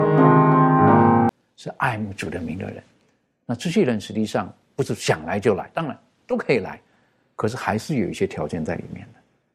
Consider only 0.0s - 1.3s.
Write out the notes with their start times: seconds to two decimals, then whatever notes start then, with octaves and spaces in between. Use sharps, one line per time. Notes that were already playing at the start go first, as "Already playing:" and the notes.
Already playing: D3 D#3 G#3
0.17 C3 F3
0.52 C4
0.78 G#2
0.87 A#2 A#3